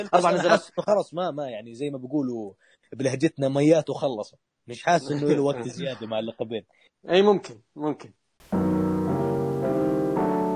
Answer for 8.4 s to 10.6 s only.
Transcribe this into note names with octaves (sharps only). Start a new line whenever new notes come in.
F#2 D#3 F#3 B3
C#3 E3 G3 A#3 C#4
D#3 G3 C4 E4
F#3 A3 D4 F#4 A4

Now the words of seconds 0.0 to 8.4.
أربع أربع نزالات خلاص ما ما يعني زي ما بيقولوا بلهجتنا ميات وخلص مش حاسس إنه له وقت زيادة مع اللقبين. أي ممكن ممكن.